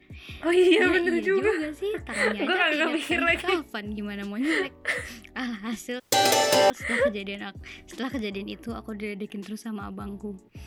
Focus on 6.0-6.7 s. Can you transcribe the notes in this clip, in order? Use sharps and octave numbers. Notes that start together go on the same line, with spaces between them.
D4 G4
E5
A4 D5
G3 C4